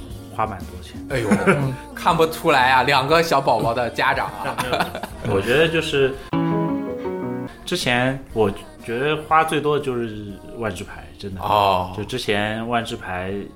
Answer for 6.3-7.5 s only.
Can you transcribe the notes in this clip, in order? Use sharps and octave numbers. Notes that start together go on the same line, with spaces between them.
E3 C#4
G#3
C#4
B3
F#3
B2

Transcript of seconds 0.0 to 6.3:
花蛮多钱。哎呦，看不出来啊，两个小宝宝的家长啊，我觉得就是